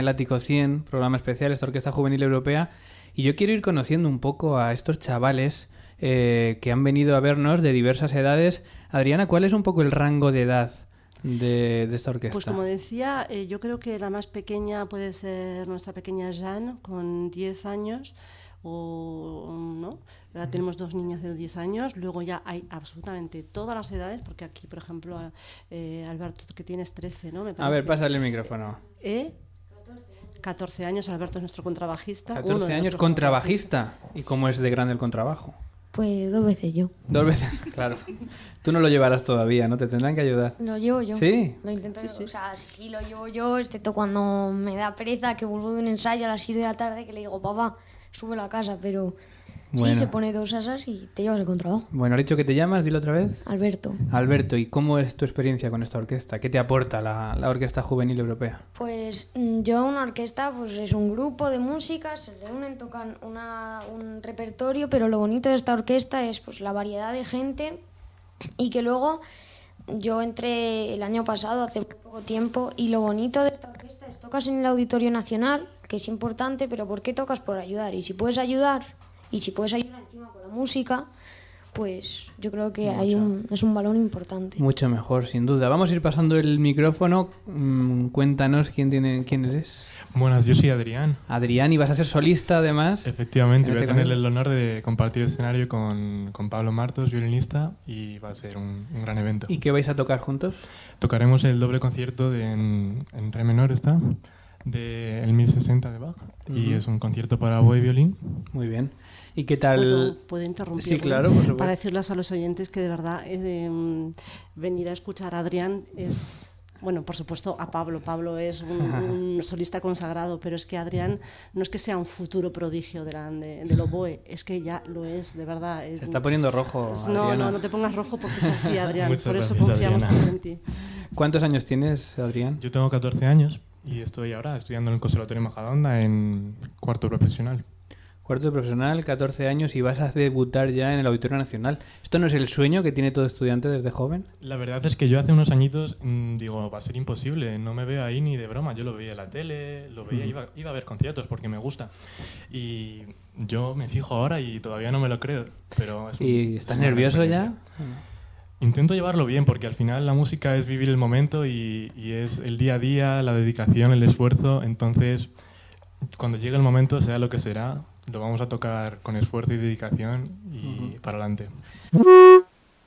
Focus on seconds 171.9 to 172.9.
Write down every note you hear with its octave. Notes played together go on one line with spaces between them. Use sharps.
E3
A#3
F#4